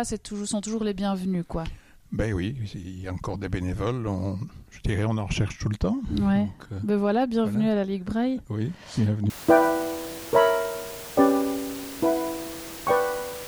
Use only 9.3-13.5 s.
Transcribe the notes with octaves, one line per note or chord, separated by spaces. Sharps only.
E4 B4 D5 G5
A#4 C#5 E5 B5
C#4 G4 B4 D5 G5
E4 B4 F#5 B5
B4 D5 G5 C#6